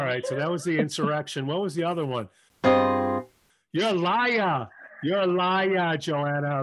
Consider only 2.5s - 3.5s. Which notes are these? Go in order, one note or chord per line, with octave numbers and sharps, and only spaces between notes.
G2 C4 F4 G#4 D#5